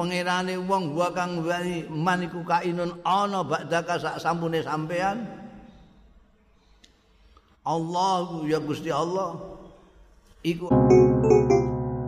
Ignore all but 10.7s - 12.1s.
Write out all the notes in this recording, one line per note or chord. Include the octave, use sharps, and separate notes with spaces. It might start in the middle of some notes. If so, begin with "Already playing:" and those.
Already playing: C#2 B2 G#3 C4
F#4 G#4
A4
F#4 G#4
F4 G4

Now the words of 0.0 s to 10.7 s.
pangerane wong huwa kang wani man iku kainun ana ba'daka sak sampune sampean. Allah ya Gusti Allah iku